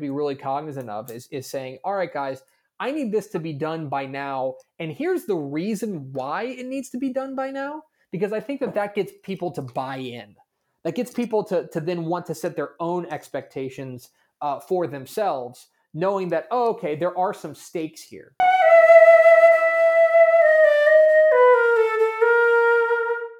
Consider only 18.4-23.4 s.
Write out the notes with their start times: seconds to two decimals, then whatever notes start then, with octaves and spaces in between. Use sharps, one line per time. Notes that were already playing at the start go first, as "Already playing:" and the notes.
Already playing: F#5
18.62 E5
19.52 E5
20.42 D#5
20.64 D5
20.87 D#5
21.09 D#5
21.32 B4
21.54 A#4
21.77 A4
21.99 A4
22.22 A#4